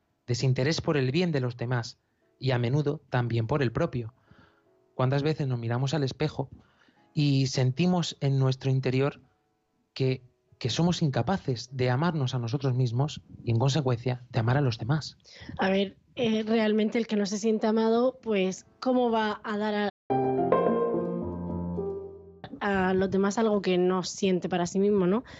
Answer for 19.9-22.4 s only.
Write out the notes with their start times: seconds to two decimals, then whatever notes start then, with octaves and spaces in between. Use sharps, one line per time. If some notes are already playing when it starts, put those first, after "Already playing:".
20.10 C3 G5
20.24 G5
20.38 F3 F5
20.52 C5
20.66 A#3 C5
20.94 F3
21.22 F2
21.49 F2
21.77 G4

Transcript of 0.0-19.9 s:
desinterés por el bien de los demás y a menudo también por el propio. ¿Cuántas veces nos miramos al espejo y sentimos en nuestro interior que, que somos incapaces de amarnos a nosotros mismos y en consecuencia de amar a los demás? A ver, eh, realmente el que no se siente amado, pues, ¿cómo va a dar